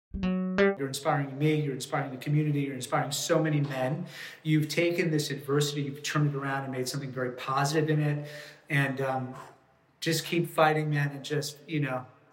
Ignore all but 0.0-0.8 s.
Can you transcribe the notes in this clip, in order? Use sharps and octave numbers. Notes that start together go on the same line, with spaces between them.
G3
F#3
G3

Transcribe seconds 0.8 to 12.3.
You're inspiring me. You're inspiring the community. You're inspiring so many men. You've taken this adversity, you've turned it around and made something very positive in it. And um, just keep fighting, man, and just you know,